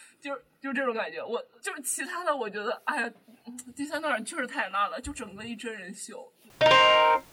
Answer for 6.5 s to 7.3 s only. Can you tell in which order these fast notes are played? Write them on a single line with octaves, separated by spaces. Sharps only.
D#4 A#4 C4